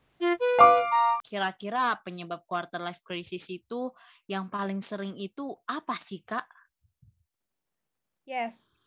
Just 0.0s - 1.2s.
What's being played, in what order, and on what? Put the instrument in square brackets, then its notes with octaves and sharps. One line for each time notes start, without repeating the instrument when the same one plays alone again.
[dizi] F4
B4
[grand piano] F5 D6
[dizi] A#5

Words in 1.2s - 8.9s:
Kira-kira penyebab quarter life crisis itu yang paling sering itu apa sih Kak? Yes,